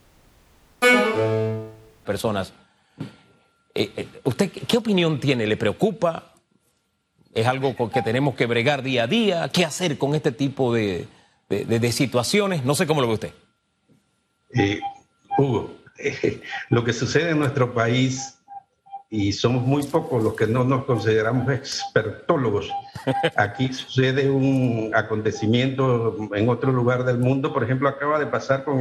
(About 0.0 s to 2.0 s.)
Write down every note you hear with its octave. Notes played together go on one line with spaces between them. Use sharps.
B3
G#3
A3
A2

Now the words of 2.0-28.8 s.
personas. Eh, eh, ¿Usted qué opinión tiene? ¿Le preocupa? ¿Es algo con que tenemos que bregar día a día? ¿Qué hacer con este tipo de, situaciones? No sé cómo lo ve usted. Eh, Hugo, lo que sucede en nuestro país y somos muy pocos los que no nos consideramos expertólogos. Aquí sucede un acontecimiento en otro lugar del mundo, por ejemplo, acaba de pasar con